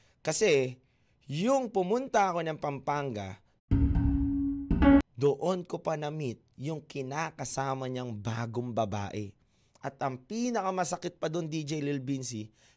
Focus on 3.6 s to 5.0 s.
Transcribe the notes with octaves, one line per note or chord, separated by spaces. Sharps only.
C#4
C#4
B3
C#4